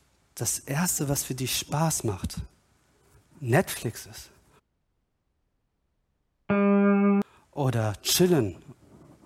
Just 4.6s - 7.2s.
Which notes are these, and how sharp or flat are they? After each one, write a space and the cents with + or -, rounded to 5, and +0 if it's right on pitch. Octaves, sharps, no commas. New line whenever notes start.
G3 +40